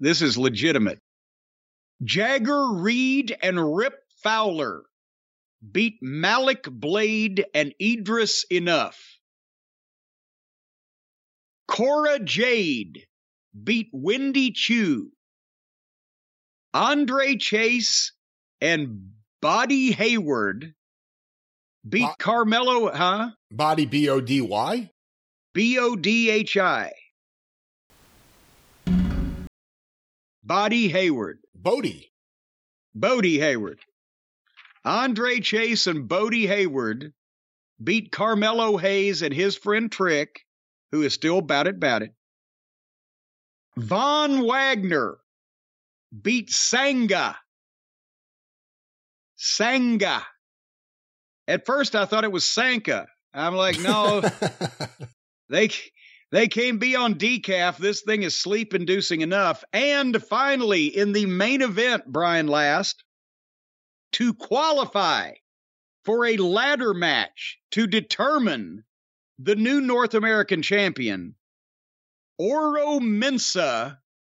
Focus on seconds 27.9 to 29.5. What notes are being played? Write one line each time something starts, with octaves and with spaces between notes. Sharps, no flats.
F3
C#4
D4
A#3
C#4